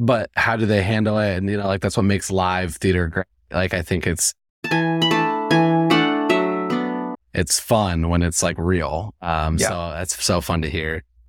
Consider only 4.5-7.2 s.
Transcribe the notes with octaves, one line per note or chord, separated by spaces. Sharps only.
A5
E3 G#5
B5
A3 D4 A5
E3 G#5
A3 D4 F#5
F#3 E5
B3 D4